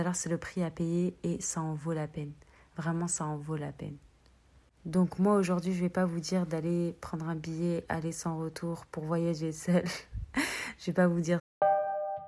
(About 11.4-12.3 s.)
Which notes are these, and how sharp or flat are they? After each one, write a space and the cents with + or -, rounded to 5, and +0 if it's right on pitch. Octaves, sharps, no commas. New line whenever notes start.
D5 +45 G5 +0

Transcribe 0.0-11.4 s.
à l'heure, c'est le prix à payer et ça en vaut la peine. Vraiment, ça en vaut la peine. Donc moi aujourd'hui, je vais pas vous dire d'aller prendre un billet aller sans retour pour voyager seul. je vais pas vous dire